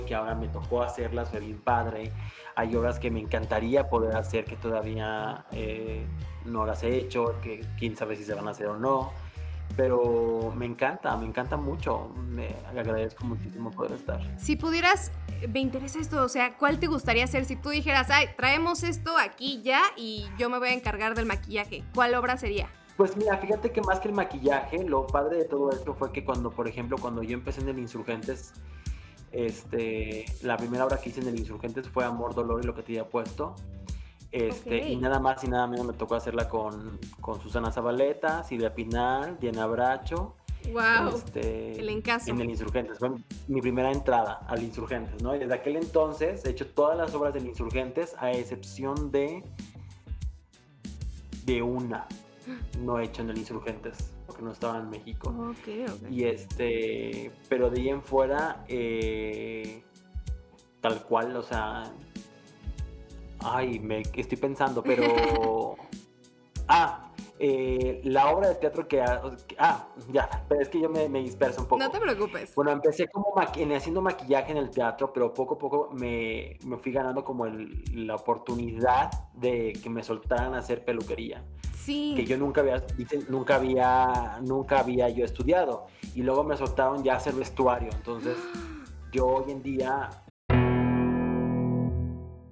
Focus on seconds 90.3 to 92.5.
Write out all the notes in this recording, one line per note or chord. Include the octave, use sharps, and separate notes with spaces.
E1 B2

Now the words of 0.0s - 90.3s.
y que ahora me tocó hacerlas, fue bien padre. Hay obras que me encantaría poder hacer que todavía eh, no las he hecho, que quién sabe si se van a hacer o no pero me encanta, me encanta mucho. Me agradezco muchísimo poder estar. Si pudieras, me interesa esto, o sea, ¿cuál te gustaría hacer si tú dijeras, ay, traemos esto aquí ya y yo me voy a encargar del maquillaje? ¿Cuál obra sería? Pues mira, fíjate que más que el maquillaje, lo padre de todo esto fue que cuando, por ejemplo, cuando yo empecé en el Insurgentes, este, la primera obra que hice en el Insurgentes fue Amor, Dolor y lo que te había puesto. Este, Y nada más y nada menos me tocó hacerla con, con Susana Zabaleta, Silvia Pinal, Diana Bracho. Wow. Este, el encaso. En el Insurgentes. Fue mi primera entrada al Insurgentes, ¿no? Y desde aquel entonces he hecho todas las obras del Insurgentes, a excepción de. de una. No he hecho en el Insurgentes, porque no estaba en México. Ok, ok. Y este. Pero de ahí en fuera. Eh, tal cual, o sea, Ay, me estoy pensando, pero. ah, eh, la obra de teatro que. Ah, ya, pero es que yo me, disperso un poco. No te preocupes. Bueno, empecé como haciendo maquillaje en el teatro, pero poco a poco me, fui ganando como la oportunidad de que me soltaran a hacer peluquería. Sí. Que yo nunca había, nunca había, nunca había yo estudiado. Y luego me soltaron ya a hacer vestuario. Entonces, yo hoy en día